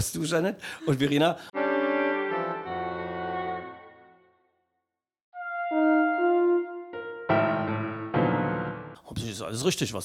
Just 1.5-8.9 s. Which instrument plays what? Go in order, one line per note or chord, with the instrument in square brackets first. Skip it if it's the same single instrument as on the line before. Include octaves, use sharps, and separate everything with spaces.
[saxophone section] D3 G3 G4 [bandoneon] C#4 D4
[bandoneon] E3 F3 A4
[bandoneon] F2 [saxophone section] A2 F#4 F#5
[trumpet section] F5
[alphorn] D#4
F4
[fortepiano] A#4
G#1 A2 E5 G5 F6
A2
D#2 A#2 D3 F3 F#3 B3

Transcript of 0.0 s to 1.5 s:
hast du, Janet. Und Verena,